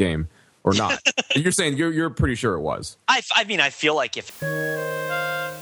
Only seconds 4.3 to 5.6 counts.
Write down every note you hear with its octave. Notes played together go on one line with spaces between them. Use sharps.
D#3 C#5 G#6
C5
F5